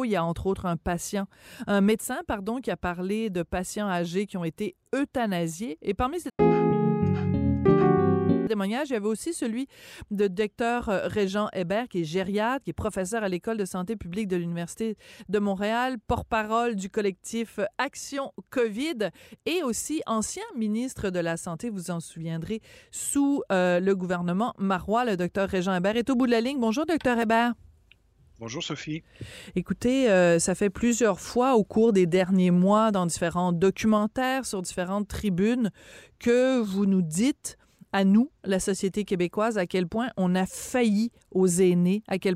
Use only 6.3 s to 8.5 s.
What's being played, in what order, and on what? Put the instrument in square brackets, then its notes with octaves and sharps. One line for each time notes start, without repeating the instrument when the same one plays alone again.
[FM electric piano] E3 A3 C4 F4 [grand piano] G#4
[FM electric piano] D3 F3 A3
G2 D3 F#3
E2 B2 G#3 C#4
[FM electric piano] D3 F3 A3 D4 [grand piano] G4
[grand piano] F#4
[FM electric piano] G2 E3 G3 C4
F3 A#3 C#4